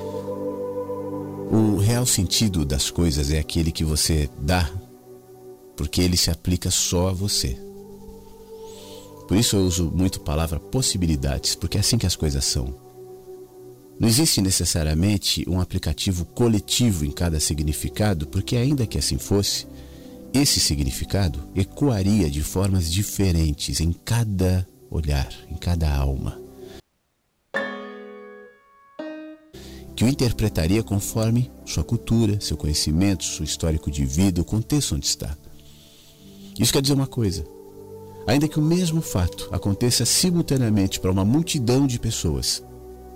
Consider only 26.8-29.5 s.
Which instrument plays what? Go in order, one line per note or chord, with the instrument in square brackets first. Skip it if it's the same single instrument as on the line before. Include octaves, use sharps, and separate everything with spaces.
[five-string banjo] G#3 B3 [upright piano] C#5 A6
[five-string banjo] D#4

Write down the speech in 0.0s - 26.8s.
O real sentido das coisas é aquele que você dá, porque ele se aplica só a você. Por isso eu uso muito a palavra possibilidades, porque é assim que as coisas são. Não existe necessariamente um aplicativo coletivo em cada significado, porque, ainda que assim fosse, esse significado ecoaria de formas diferentes em cada olhar, em cada alma,